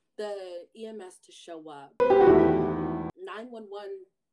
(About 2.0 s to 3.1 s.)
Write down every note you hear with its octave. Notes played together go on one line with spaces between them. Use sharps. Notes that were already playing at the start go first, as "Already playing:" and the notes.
Already playing: B4 C5
G4
F#4
E2 D#3 A3 E4